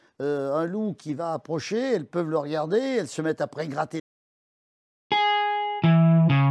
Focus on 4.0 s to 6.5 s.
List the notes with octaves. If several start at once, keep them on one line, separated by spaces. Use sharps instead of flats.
G#4
E3
C#3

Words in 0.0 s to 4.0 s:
euh, un loup qui va approcher, elles peuvent le regarder, elles se mettent après gratter